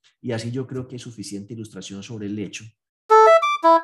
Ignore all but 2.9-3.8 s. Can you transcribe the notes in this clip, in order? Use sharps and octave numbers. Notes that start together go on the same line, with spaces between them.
A4
E5
D6
E4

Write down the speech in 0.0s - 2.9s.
Y así yo creo que hay suficiente ilustración sobre el hecho,